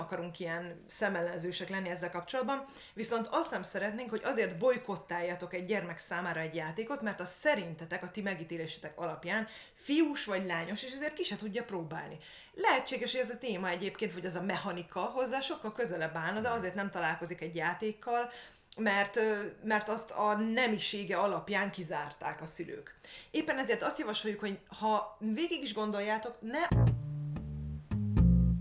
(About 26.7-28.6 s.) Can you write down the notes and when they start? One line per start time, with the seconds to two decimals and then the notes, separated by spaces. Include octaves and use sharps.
26.71 A#1
26.87 D3
27.36 D2
27.91 G#2
28.17 B1 F3